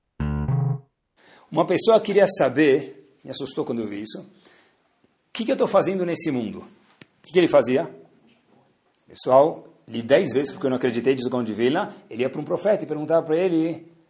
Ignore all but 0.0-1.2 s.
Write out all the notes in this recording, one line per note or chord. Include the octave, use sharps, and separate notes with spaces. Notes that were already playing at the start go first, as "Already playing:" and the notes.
D2
C3 D#3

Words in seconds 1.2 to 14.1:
uma pessoa queria saber, me assustou quando eu vi isso, o que, que eu estou fazendo nesse mundo? O que, que ele fazia? Pessoal, li dez vezes porque eu não acreditei, diz o Gaon de Vilna, ele ia para um profeta e perguntava para ele